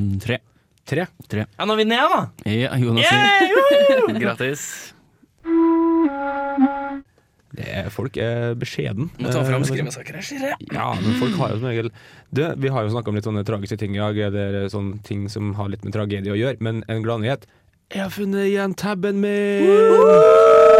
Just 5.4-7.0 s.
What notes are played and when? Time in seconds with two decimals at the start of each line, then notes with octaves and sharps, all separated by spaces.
5.45 E4
6.04 C#4
6.59 C4
6.64 C#4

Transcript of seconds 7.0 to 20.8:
Det er, folk er beskjeden. Må ta fram Eh, skrivesaker her, sier jeg. Ja, men folk har jo som regel det, Vi har jo snakka om litt sånne tragiske ting i dag, eller sånne ting som har litt med tragedie å gjøre, men en gladnyhet Jeg har funnet igjen tabben min!